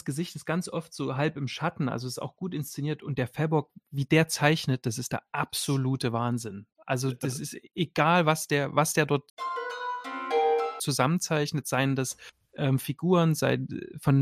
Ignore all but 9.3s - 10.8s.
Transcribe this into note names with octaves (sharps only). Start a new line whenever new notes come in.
F5 C6 E6 F6
B4
B5 D#6 F6 F#6
C4 C#4 F4
D#4 G#4 A#4 G5
F5 E6